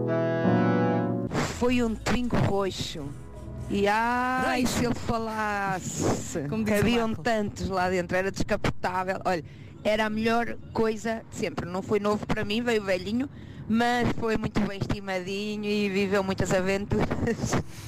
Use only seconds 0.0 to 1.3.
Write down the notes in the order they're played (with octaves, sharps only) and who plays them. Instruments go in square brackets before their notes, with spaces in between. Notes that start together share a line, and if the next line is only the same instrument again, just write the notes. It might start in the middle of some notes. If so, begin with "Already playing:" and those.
Already playing: [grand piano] B2 G#3 B3 E4
[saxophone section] E3
[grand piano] A#2 F#3 B3 D4 F4